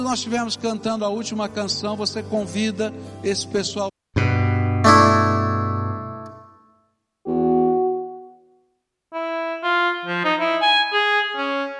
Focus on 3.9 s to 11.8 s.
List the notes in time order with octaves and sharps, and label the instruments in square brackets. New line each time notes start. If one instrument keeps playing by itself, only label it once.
[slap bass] G2 B2
[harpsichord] A3 D4 E4
[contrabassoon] E2 [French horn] F#4
[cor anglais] E4
F4
F3
D#4
E4
G#5
G#4
C#4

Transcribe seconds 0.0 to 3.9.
nós estivermos cantando a última canção, você convida esse pessoal